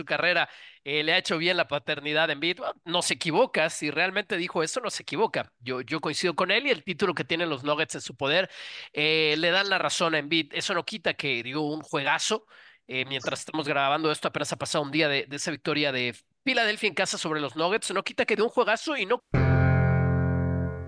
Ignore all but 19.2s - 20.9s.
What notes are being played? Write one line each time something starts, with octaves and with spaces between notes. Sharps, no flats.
F2 C3